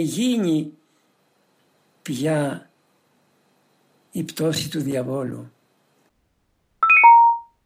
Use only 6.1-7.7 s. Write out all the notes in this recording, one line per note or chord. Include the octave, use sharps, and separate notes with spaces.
E6
D#7
C#7
A#5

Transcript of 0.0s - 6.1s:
γίνει πια η πτώση του διαβόλου.